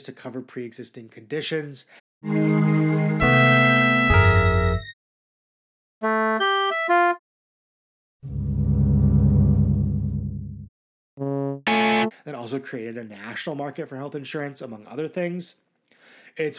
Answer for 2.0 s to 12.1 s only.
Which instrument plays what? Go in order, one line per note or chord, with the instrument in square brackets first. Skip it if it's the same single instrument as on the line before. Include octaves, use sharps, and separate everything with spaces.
[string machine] D#3 G#3 C7
[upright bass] C3 [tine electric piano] A3 B3 [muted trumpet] E5 [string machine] G6 C7
[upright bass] G1 F2 [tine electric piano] G#4 A#4 [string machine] A#6
[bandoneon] A3
G4 G6
E5
F4
[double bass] G1 C#2
[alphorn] C#3
[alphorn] A3 [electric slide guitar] F4 C#5 G#5